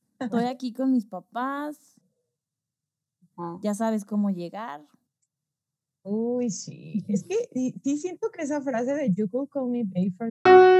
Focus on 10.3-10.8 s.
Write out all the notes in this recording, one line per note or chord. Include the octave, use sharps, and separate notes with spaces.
F#4